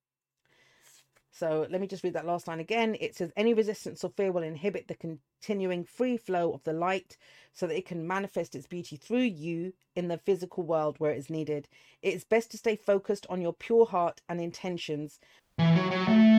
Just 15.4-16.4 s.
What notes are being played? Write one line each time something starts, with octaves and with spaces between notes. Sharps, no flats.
E3
F#3
F#3
A3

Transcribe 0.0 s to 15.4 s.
So let me just read that last line again. It says, Any resistance or fear will inhibit the continuing free flow of the light so that it can manifest its beauty through you in the physical world where it is needed. It is best to stay focused on your pure heart and intentions.